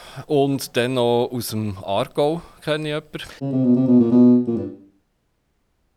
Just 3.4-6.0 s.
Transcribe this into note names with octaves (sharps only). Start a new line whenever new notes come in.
C#3
C3
B2
C3
B2
A#2
B2
A#2
G2